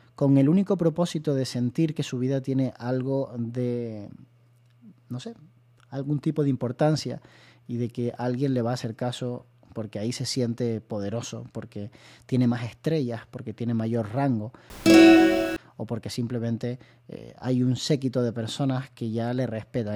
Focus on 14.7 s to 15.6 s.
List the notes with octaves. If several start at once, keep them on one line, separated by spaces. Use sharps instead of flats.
E4 F#4 C#5